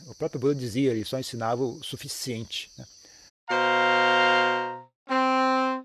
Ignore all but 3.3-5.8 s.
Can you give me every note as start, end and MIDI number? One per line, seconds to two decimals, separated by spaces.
3.50 4.81 47
3.50 4.81 72
3.50 4.81 77
3.50 4.81 82
5.09 5.75 60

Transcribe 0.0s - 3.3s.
O próprio Buda dizia, ele só ensinava o suficiente, né?